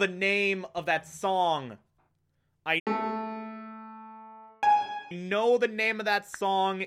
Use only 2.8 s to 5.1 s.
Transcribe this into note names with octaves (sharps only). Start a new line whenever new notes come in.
A3
G#5